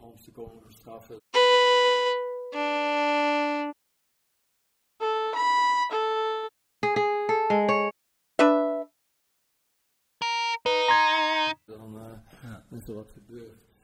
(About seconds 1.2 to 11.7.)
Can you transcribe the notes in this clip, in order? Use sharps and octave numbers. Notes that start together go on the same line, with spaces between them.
B4
D4
A4
B5
A4
G#4
G#4
A4
G#3
C#5
D4 B4 E5
A#4
D#4 B4
A#5 C6 G#6